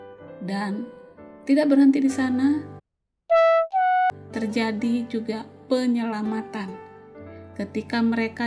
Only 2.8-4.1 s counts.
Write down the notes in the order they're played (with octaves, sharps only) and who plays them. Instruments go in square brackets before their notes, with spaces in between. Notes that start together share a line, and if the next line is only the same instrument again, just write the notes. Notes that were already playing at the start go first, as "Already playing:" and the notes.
[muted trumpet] E5
F#5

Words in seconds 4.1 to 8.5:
terjadi juga penyelamatan. Ketika mereka